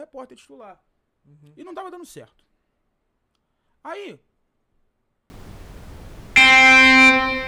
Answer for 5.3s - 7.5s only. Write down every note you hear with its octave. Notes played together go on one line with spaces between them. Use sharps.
C4